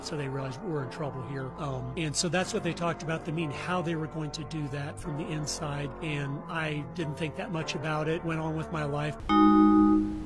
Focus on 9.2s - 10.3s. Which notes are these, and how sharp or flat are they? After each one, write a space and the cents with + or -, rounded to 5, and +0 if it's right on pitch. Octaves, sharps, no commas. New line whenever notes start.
G#3 -10 D#4 +0 F#4 +0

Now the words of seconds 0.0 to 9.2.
So they realized we're in trouble here. Um, and so that's what they talked about the mean, how they were going to do that from the inside. And I didn't think that much about it, went on with my life.